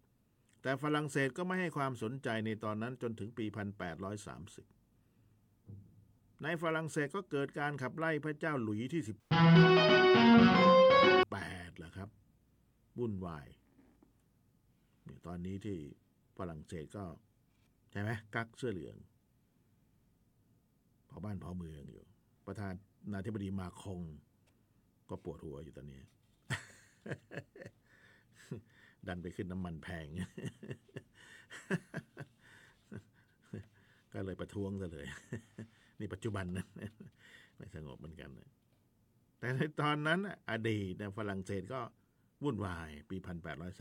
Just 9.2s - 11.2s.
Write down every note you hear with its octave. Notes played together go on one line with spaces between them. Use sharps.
E3
F#4
D#5
F#4
A#3
F#3
C5
C#5
F#4